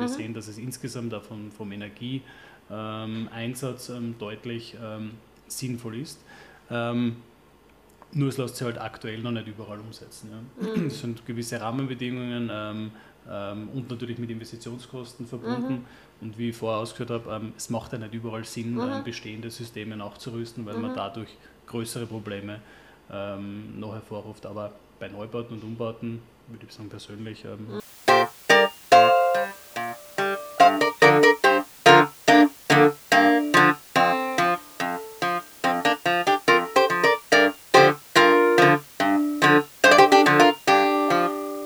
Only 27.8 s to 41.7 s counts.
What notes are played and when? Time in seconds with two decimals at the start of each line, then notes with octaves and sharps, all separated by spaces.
28.08 A#2 G4 C5
28.49 G3 A#4 D5
28.92 A#2 C5 F5
29.34 G3
29.76 A#2
30.18 G3
30.60 G2 C5 F5
30.81 A#4 D5
31.02 D3 F3 A#4 D5
31.23 A#4 D5
31.44 G2 G4 C5
31.86 D3 F3 F4 A#4
32.28 G2 A#3 D4
32.70 D3 F3 A#3
33.12 G2 A#3
33.54 D3 F3
33.96 F2 C4
34.38 F3
34.80 F2
35.22 F3
35.64 F2 C4
35.85 A#3 D4
36.06 F3
36.27 D4 G4
36.48 F2 F4 A#4
36.76 G4 C5
36.90 F3
37.03 A#4 D5
37.32 G2 A#4 D5
37.74 D3 F3 G4 C5
38.16 G2 F4 A#4
38.58 D3 F3
39.00 G2
39.42 D3 F3
39.84 G2 C5
39.91 D5
39.98 G4 C5
40.12 D4 G4
40.26 D3 F3
40.40 F4 A#4
40.67 G2 D4 G4
41.10 F3